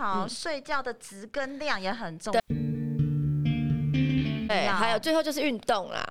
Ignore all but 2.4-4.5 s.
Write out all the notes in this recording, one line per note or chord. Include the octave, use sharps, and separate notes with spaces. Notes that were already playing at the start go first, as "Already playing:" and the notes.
D3 A#3
D3
D3
D2
D3 A#3
D3
D2 C4
C4
D2
A3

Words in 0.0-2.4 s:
好，嗯、睡觉的值跟量也很重要。